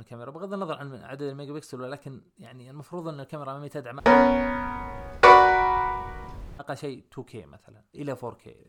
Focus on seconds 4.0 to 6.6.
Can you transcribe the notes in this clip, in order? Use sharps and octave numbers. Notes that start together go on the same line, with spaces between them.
B3 C#4 A#4
F#4 A#4 B4 D5 A#5 C#6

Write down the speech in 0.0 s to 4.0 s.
الكاميرا بغض النظر عن عدد الميجا بكسل ولكن يعني يعني المفروض أن الكاميرا الاماميه تدعم